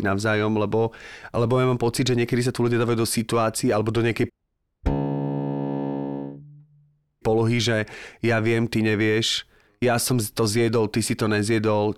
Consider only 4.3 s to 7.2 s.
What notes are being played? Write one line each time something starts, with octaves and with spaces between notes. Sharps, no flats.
C#2 D3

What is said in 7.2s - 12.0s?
polohy, že ja viem, ty nevieš, ja som to zjedol, ty si to nezjedol.